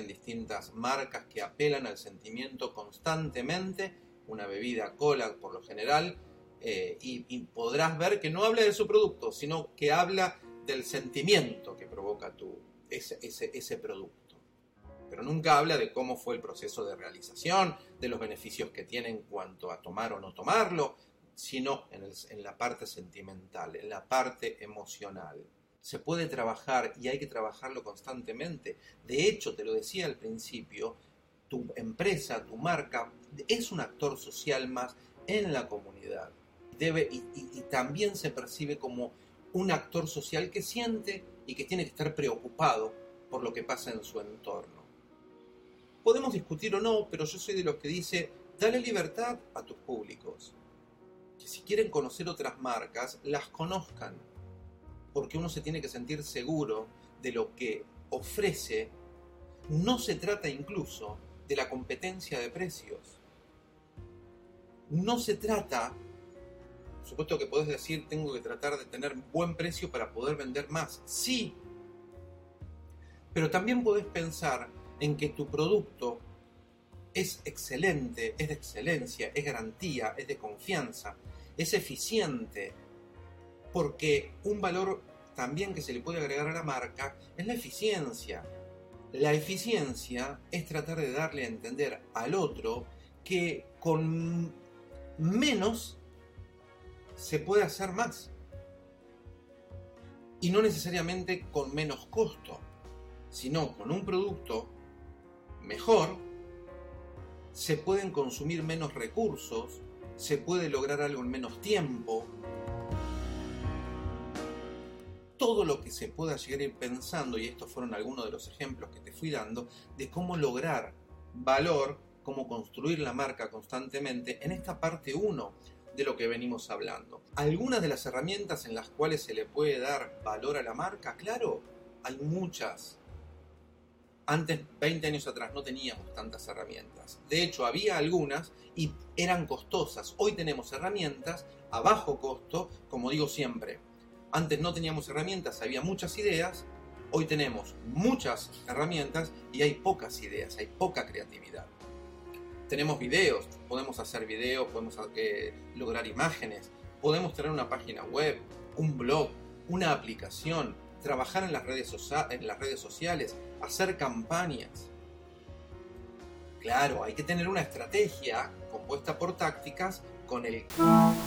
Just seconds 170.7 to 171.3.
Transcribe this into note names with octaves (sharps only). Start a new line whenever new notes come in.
E3 A3 E4